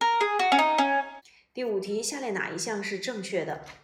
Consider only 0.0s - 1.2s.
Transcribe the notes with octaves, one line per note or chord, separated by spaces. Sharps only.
A#4
G#4
F#4
C#4
D#4
C#4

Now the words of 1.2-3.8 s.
第五题，下列哪一项是正确的？